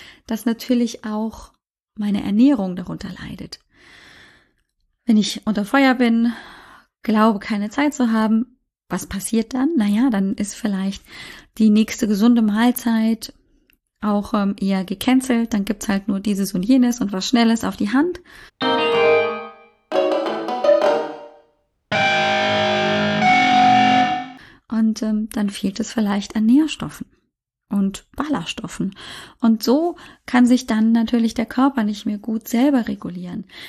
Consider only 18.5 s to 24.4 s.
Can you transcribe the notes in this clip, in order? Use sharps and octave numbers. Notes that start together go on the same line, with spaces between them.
A#3 C4 D#4 A#4 G7
A3 G#4 F7
G#2 G#3 G5
D#4 F#4 C#5
E4 D5
E3 A3
B3
E4 D5 D#5
D3 D#3 A#4
G#3 G5
C4 F#5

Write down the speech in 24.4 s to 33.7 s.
Und ähm, dann fehlt es vielleicht an Nährstoffen und Ballaststoffen. Und so kann sich dann natürlich der Körper nicht mehr gut selber regulieren.